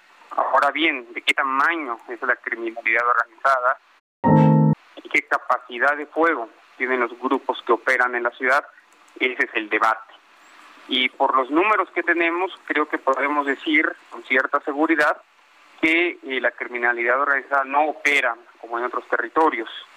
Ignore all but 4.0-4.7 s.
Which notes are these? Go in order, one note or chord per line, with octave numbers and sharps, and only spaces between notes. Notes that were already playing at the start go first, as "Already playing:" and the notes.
D#3 A3 C4 A#5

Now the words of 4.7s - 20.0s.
y qué capacidad de fuego tienen los grupos que operan en la ciudad? Ese es el debate. Y por los números que tenemos, creo que podemos decir con cierta seguridad que eh, la criminalidad organizada no opera como en otros territorios.